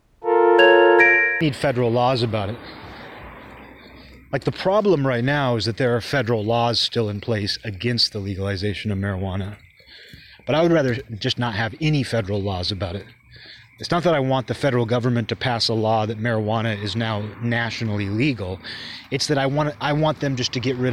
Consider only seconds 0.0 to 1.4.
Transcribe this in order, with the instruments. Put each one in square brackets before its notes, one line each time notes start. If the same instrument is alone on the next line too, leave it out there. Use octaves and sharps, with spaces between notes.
[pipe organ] F4 A4 A#4
[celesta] C#5 G#6 F7
G#6 A#6 D7